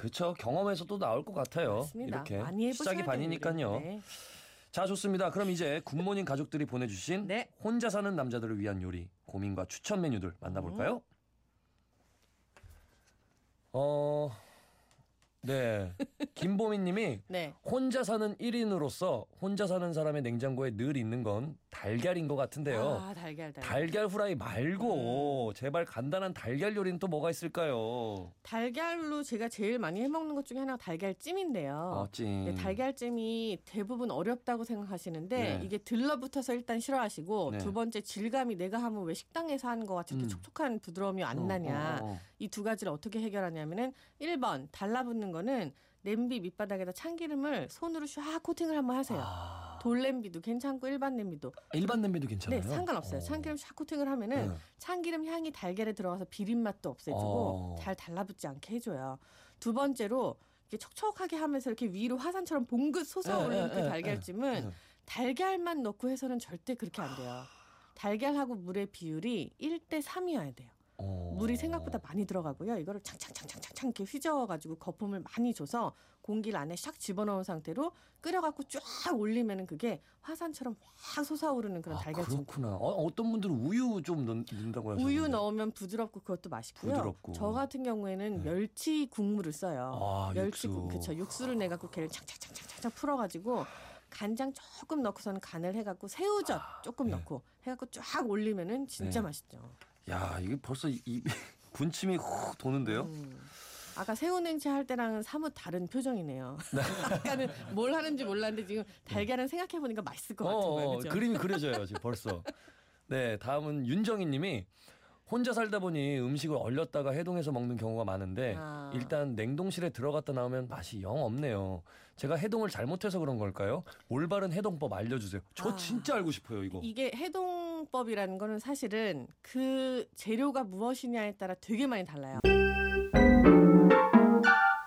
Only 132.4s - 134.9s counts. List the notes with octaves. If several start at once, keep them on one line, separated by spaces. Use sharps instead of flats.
C2 G4 G6 E7
G1 D2 G#3 B3 C5 B6
F3 F#3 C4 D4 D#4 A4
A4 A#4 C5 A5 C#6
G#3 A#3 E4 G#4 A#4
G5 A5 D6 F6 F#6 A6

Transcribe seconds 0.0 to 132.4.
그렇죠. 경험에서 또 나올 것 같아요. 맞습니다. 이렇게 많이 시작이 반이니까요. 네. 자 좋습니다. 그럼 이제 굿모닝 가족들이 보내주신 네. 혼자 사는 남자들을 위한 요리 고민과 추천 메뉴들 만나볼까요? 어, 네, 김보미님이 네. 혼자 사는 1인으로서 혼자 사는 사람의 냉장고에 늘 있는 건 달걀인 것 같은데요. 아 달걀 달걀. 달걀 후라이 말고 제발 간단한 달걀 요리는 또 뭐가 있을까요? 달걀로 제가 제일 많이 해 먹는 것 중에 하나가 달걀찜인데요. 어, 찜. 네, 달걀찜이 대부분 어렵다고 생각하시는데 네. 이게 들러붙어서 일단 싫어하시고 네. 두 번째 질감이 내가 하면 왜 식당에서 하는 것 같이 이렇게 음. 촉촉한 부드러움이 안 어, 나냐. 어, 어. 이두 가지를 어떻게 해결하냐면은 1번 달라붙는 거는 냄비 밑바닥에다 참기름을 손으로 샥 코팅을 한번 하세요. 아, 돌냄비도 괜찮고 일반 냄비도. 일반 냄비도 괜찮아요. 네, 상관없어요. 어. 참기름 샥 코팅을 하면은 네. 참기름 향이 달걀에 들어가서 비린 맛도 없애주고 어. 잘 달라붙지 않게 해줘요. 두 번째로 이렇게 촉촉하게 하면서 이렇게 위로 화산처럼 봉긋 솟아오르는 네, 그 네, 네, 달걀찜은 네. 달걀만 넣고 해서는 절대 그렇게 안 돼요. 달걀하고 물의 비율이 1대 3이어야 돼요. 어. 물이 생각보다 많이 들어가고요. 이거를 창창창창창창 이렇게 휘저어가지고 거품을 많이 줘서 공기를 안에 샥 집어넣은 상태로 끓여갖고 쫙 올리면은 그게 화산처럼 확 솟아오르는 그런 아, 달걀찜. 그렇구나. 어, 어떤 분들은 우유 좀 넣, 넣는다고 하시는데. 우유 넣으면 부드럽고 그것도 맛있고요. 부드럽고. 저 같은 경우에는 네. 멸치 국물을 써요. 아, 멸치 육수. 국, 그쵸. 육수를 내갖고 걔를 착착착착착 풀어가지고 간장 조금 넣고서는 간을 해갖고 새우젓 조금 네. 넣고 해갖고 쫙 올리면은 진짜 네. 맛있죠. 야, 이게 벌써 이 군침이 훅 도는데요. 음. 아까 새우냉채 할 때랑은 사뭇 다른 표정이네요. 아까는 뭘 하는지 몰랐는데 지금 달걀은 생각해 보니까 맛있을 것 같은 거예요. 어, 그죠? 그림이 그려져요, 지금 벌써. 네, 다음은 윤정희 님이 혼자 살다 보니 음식을 얼렸다가 해동해서 먹는 경우가 많은데 아. 일단 냉동실에 들어갔다 나오면 맛이 영 없네요. 제가 해동을 잘못해서 그런 걸까요? 올바른 해동법 알려주세요. 저 아. 진짜 알고 싶어요, 이거. 이게 해동법이라는 거는 사실은 그 재료가 무엇이냐에 따라 되게 많이 달라요.